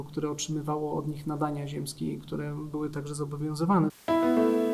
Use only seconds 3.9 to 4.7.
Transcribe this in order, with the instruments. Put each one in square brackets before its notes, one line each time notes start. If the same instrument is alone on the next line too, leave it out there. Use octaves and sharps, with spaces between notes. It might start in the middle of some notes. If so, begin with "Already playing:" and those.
[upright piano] E4
B3
A3